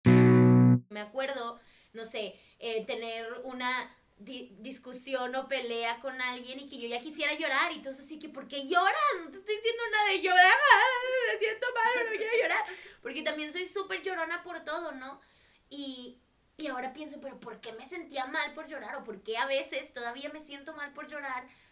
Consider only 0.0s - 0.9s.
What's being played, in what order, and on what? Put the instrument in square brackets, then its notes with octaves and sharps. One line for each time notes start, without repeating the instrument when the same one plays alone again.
[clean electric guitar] B2 F#3